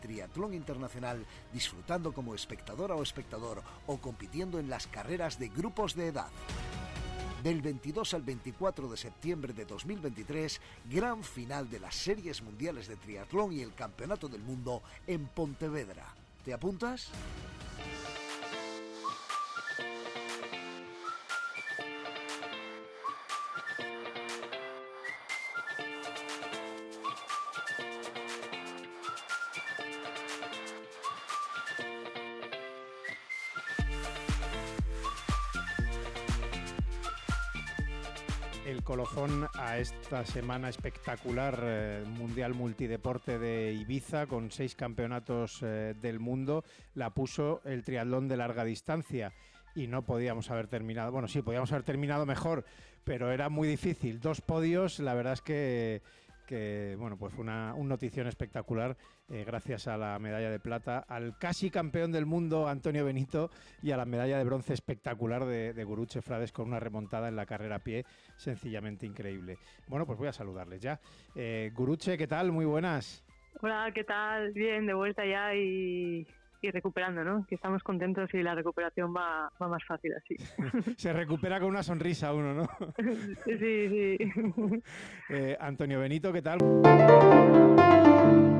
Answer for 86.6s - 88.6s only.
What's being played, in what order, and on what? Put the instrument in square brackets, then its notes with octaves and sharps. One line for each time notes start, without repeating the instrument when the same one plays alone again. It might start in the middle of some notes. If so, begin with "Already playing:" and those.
Already playing: [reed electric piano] D3 A3 E4 G4 C5
[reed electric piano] D3 [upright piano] F4 A4
[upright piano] E5
A#4 D5
G4
[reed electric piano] A3 E4 G4 C5 [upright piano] D4 F4
[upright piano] E4
[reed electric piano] G2 [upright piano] F4
[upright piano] E4
D4
E4
[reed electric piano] D3 A3 D4